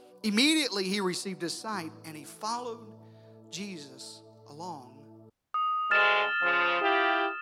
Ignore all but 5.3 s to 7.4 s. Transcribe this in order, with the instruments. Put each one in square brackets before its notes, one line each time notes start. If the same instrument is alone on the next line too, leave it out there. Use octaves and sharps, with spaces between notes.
[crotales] D#6
[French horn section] D2 G#3 [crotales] F6 A6 E7
[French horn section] C#3 F3
E4 F4 G4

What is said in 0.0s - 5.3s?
immediately he received his sight and he followed Jesus along